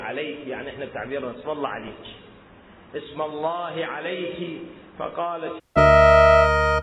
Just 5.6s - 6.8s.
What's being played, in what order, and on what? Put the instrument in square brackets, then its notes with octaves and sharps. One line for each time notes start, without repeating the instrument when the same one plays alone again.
[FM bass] D2 [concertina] A#4 D#5 [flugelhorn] E5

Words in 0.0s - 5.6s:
عليك. يعني إحنا تعبيرنا اسم الله عليك. اسم الله عليك. فقالت